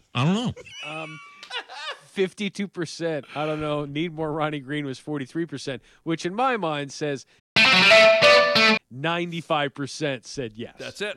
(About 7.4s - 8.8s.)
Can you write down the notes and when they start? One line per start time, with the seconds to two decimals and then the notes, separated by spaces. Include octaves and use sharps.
7.57 A3
7.66 C4
7.73 F#3
7.82 G3
7.90 A3 E5
8.23 B3 D5
8.56 A3